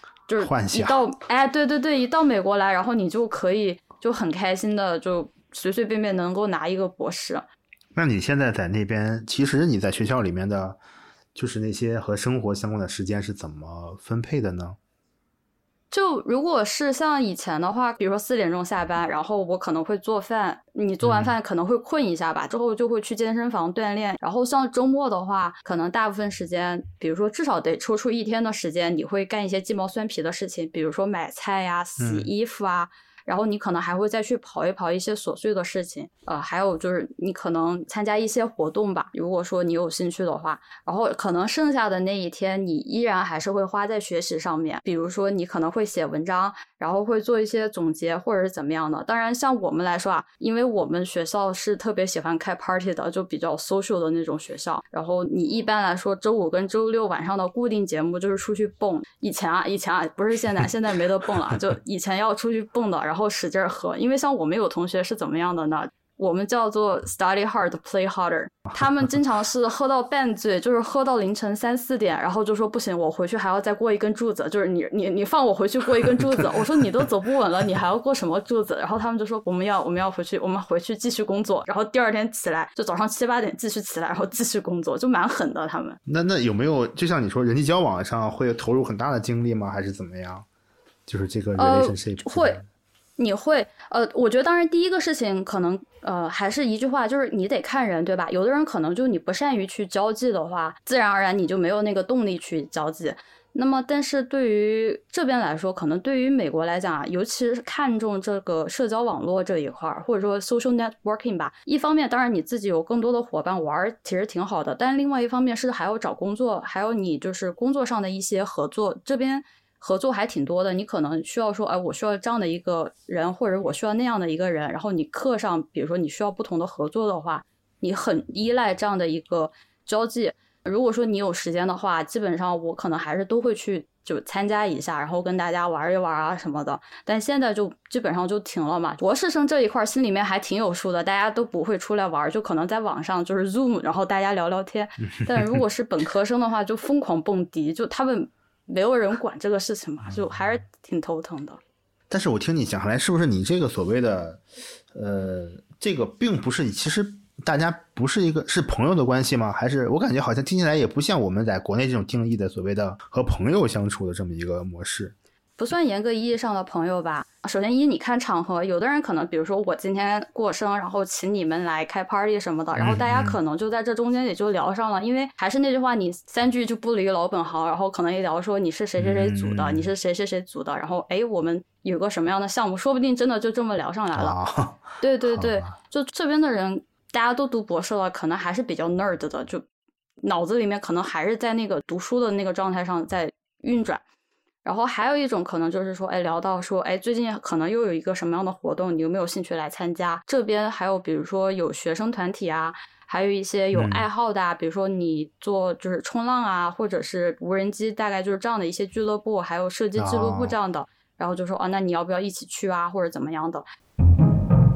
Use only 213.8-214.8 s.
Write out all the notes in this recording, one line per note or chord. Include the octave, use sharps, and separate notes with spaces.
E1 F2
C3 D#3 E3 G#3
G1
A1 C3 D#3 F3